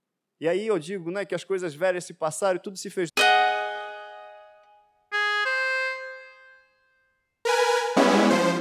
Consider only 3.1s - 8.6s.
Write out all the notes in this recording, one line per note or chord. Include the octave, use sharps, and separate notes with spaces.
G#4 D#5 F#5
G#4
C5
A#4 B4 G#5
G3 G#3 B3 C#4 E4
F3 C5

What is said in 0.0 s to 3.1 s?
e aí eu digo né, que as coisas velhas se passaram e tudo se fez